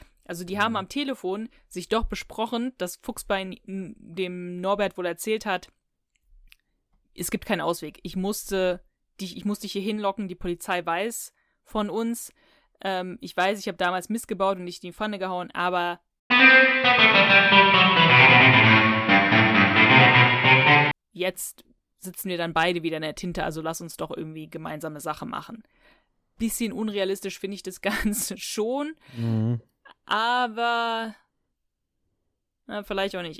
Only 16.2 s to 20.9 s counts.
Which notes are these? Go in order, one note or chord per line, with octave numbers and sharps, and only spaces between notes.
B3
C4
B3
A3
G3
G3
G3
F#3
E3
B2
C3
B2
C3
A2
A2
G2
A2
G2
A2
C3
B2
B2
C3
D3